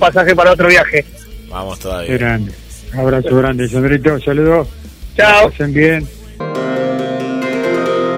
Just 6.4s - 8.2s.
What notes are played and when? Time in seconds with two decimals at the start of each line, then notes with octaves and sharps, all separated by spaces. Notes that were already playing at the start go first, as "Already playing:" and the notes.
Already playing: D#3 G3 A#3 C5
6.55 C3
6.76 C3
6.99 C3
7.20 C3
7.42 C3 C5
7.53 A#4
7.63 F3 C5
7.74 D#5
7.86 C3 A#4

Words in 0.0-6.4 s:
pasajes para otro viaje. Vamos Qué todavía. grande. Abrazo grande, Sandrito. Saludos. Chao. Pasen bien.